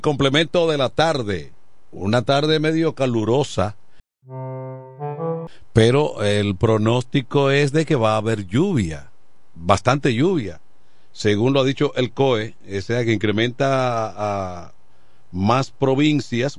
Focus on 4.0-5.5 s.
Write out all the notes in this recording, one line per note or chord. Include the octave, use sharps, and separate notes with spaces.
C3
D3
E3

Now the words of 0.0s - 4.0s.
complemento de la tarde. Una tarde medio calurosa,